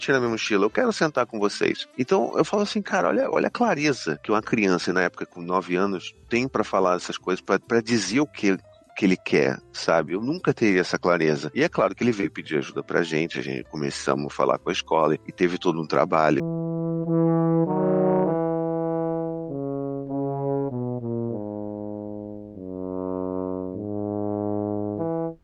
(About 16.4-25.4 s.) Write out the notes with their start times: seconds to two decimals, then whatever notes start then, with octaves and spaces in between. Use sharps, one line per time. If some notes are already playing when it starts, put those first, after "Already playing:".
Already playing: E3
17.04 E3
17.65 D#3 F#3
18.26 E3
19.47 C#3
20.08 C#3
20.70 B2
21.00 A#2
21.30 G#2
22.52 F#2
23.73 G#2
24.96 E3